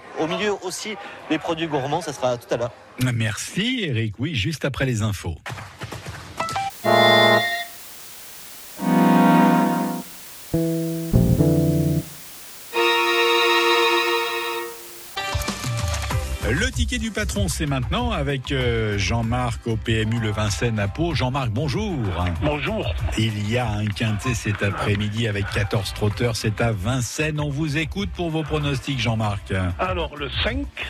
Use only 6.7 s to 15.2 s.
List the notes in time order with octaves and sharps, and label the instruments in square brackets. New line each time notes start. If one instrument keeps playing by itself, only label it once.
[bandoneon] A#2 G#3 A3 [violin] F5 A#6
[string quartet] F3 G3 B3 C#4 D#4 F4
[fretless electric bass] E3
E1 A#1 F2 C3
F2 D3 E3
[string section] F4 A#4 A#5 C#6 D#6 E6